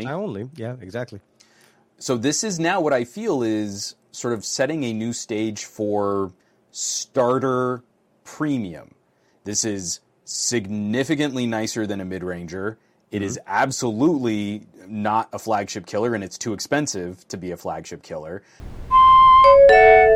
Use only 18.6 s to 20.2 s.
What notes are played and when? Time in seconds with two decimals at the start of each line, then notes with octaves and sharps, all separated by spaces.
18.92 C6
19.44 C#5
19.69 A4 E5 F#5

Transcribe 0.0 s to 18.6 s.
China only. Yeah, exactly. So this is now what I feel is sort of setting a new stage for starter premium. This is significantly nicer than a mid-ranger. It is mm-hmm. absolutely not a flagship killer and it's too expensive to be a flagship killer,